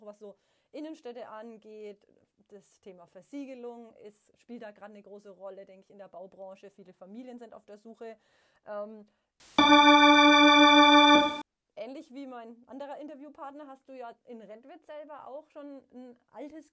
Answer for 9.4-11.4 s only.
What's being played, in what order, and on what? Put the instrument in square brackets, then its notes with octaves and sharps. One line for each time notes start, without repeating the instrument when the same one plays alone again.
[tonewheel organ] D4 D6